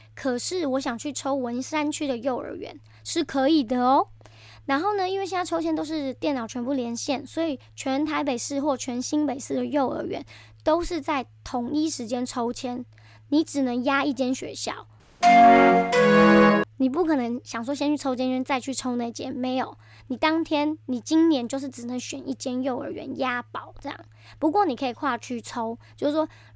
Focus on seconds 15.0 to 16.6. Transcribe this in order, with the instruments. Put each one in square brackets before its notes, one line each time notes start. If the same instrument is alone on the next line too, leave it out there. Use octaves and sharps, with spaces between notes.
[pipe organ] F#3 A#3 C#4 [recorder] F5
[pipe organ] E3 G#3 C#5 [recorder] B4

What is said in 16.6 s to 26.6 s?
你不可能想说先去抽间再去抽那间，没有。你当天你今年就是只能选一间幼儿园押宝这样。不过你可以跨区抽，就是说，